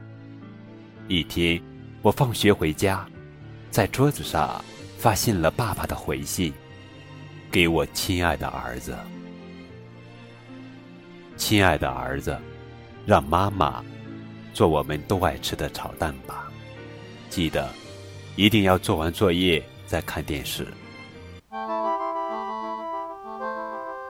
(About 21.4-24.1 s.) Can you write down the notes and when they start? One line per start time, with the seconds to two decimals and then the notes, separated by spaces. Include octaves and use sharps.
21.52 A3 G5
21.68 E4 A5
21.84 G4 B5
21.99 E4 C6
22.14 G4 B5
22.30 A3
22.46 A3
22.62 E4
22.77 E4
22.92 G4
23.09 G4
23.24 A3
23.40 A3 C5
23.56 E4
23.71 G4
23.86 G4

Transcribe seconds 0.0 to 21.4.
一天，我放学回家，在桌子上发现了爸爸的回信，给我亲爱的儿子。亲爱的儿子，让妈妈做我们都爱吃的炒蛋吧。记得，一定要做完作业再看电视。